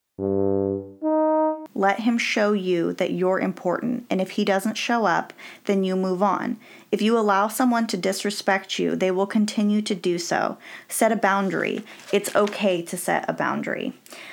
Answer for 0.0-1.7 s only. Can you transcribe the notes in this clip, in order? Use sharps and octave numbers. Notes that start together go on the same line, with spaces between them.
G2
D#4